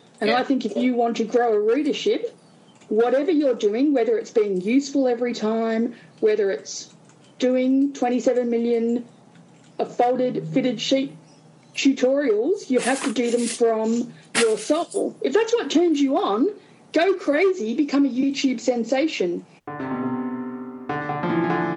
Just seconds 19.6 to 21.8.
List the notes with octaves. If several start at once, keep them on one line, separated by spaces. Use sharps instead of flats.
D3
C3
B2
C3
D3
D3
F3
E3
E3
D3